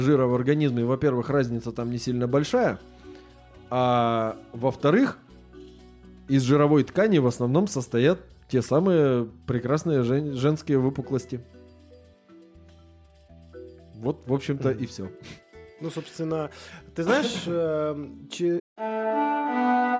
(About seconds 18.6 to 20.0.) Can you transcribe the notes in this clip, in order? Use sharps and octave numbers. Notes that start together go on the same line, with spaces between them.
A3
D4
B3